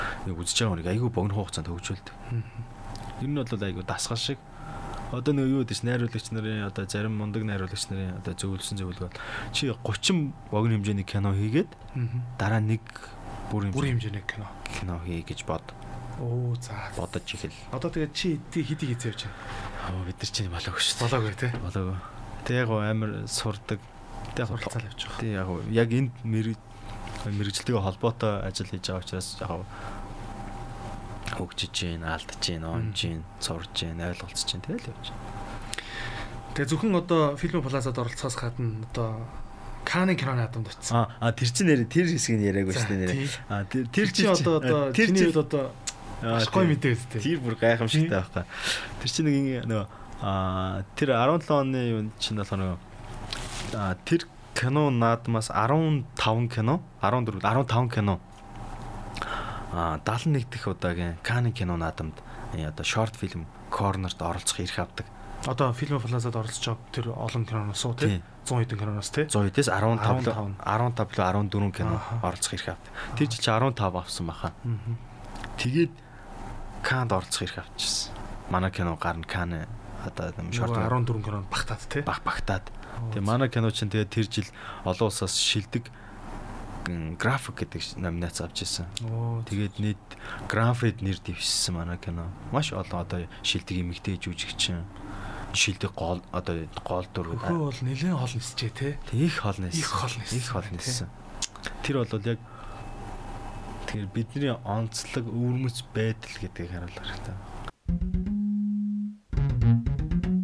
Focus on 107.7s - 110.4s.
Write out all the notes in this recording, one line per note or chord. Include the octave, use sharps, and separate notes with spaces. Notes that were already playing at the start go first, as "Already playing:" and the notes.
F3
F#3
F#3
G#3
D#3
C#3
B2
A#2
C#3
D#3
F3
F#3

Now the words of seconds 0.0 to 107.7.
үзэж байгаа хүнийг айгүй богино хугацаанд хөгжүүлдэг. Ер нь бол айгүй дасгал шиг одоо нэг юу гэдэг чинь найруулагч нарын одоо зарим мундаг найруулагч нарын одоо зөвлөсөн зөвлөгөө бол чи 30 богино хэмжээний кино хийгээд дараа нэг бүр хэмжээний кино. кино хий гэж бод Оо за. бодож ихэл. Одоо тэгээд чи хэдий хийцээ явж байна. Аа бид нар чинь болоогүй шүү дээ. Болоогүй тий. Болоогүй. Тэг яг амар сурдаг. Тэг Суралцаал явж байгаа. Тэг яг яг энд мэрэг мэрэгчлэлтэйгээ холбоотой ажил хийж байгаа учраас яг хөгжиж гин, алдаж гин, онж гин, сурж гин, ойлголцож гин тэгэл явж. Тэгээ зөвхөн одоо фильм плазад оролцохоос гадна одоо Каны киноны наадамд очсон. Аа а тэр чинь нэр тэр хэсгийг шүү дээ нэрээ. тий. Аа тэр Тэр чи одоо одоо чиний чинь үед одоо маш гоё мэдээ үстэй. Тэр бүр гайхамшигтай байхгүй. Тэр чинь нэг нөгөө аа тэр 17 оны юу чинь болохоор нөгөө аа тэр кино наадмаас 15 кино 14 15 кино 71 дэх удаагийн Каны кино наадамд э, одоо шорт фильм корнерт оролцох эрх авдаг. Одоо фильм плазад оролцож байгаа тэр олон киноноос уу Тий. тий. 100 хэдэн киноноос тий. 100 эдээс 15 15. 15 14 кино оролцох эрх авдаг. Тэр жил чи 15 авсан баха. Тэгээд Канд оролцох эрх авчихсан. манай кино гарна Кан одоо юм шорт 14 кинонд багтаад тий. баг багтаад. Тэгээ манай кино чинь тэгээ тэр жил олон улсаас шилдэг график гэдэг номинац авч ирсэн. Тэгээд нийт Prix нэр дэвшсэн манай кино. Маш олон одоо шилдэг эмэгтэй жүжигчин шилдэг гол одоо гол дүр хөө бол нэлээд хол нисчээ. Тэг их хол нээсэн. Их хол нээсэн. Их хол нээсэн. Тэр бол яг тэгэхээр бидний онцлог өвөрмөц байдал гэдгийг харуулах хэрэгтэй.